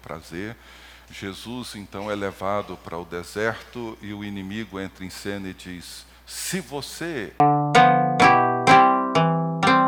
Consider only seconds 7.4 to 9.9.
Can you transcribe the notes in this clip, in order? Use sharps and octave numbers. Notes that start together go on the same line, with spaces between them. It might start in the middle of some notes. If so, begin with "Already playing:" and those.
Already playing: D3
F3 B3
B2 E4 G4
G3 C4 E4 G4
E3
G3 C4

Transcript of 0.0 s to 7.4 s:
prazer. Jesus então é levado para o deserto e o inimigo entra em cena e diz: Se você